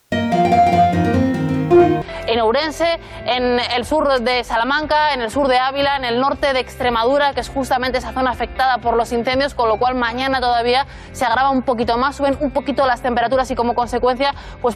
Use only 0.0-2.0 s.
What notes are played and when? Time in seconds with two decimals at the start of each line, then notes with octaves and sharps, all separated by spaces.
0.12 A#3 D#5
0.31 F3 F5
0.45 G5
0.52 F2 F5
0.66 G5
0.72 F3 F5
0.92 F2 D#4
1.04 A#3
1.13 F2 C4
1.34 D#3 C4
1.49 C4
1.54 D#2
1.71 F4
1.75 D#3 D#4